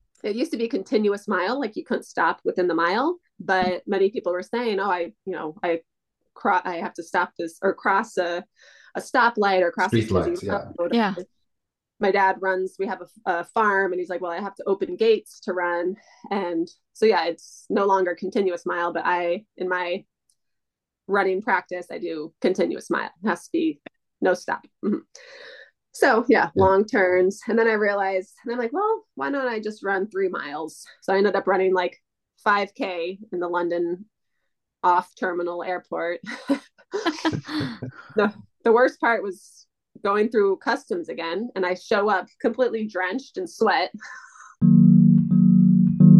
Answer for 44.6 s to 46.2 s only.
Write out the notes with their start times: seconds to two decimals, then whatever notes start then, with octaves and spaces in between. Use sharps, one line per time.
44.62 D#3 F#3 A#3
45.31 D#3 F#3 A#3
46.00 D#3 F#3 A#3